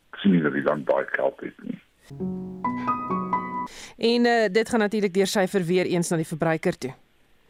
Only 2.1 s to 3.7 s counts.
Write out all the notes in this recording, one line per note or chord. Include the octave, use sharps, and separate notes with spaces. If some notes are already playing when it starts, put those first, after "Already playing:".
Already playing: C#3
F#3
B2 B5
D#6
F#3 C#6
B5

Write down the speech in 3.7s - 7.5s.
En uh, dit gaan natuurlik deur syfer weer eens na die verbruiker toe.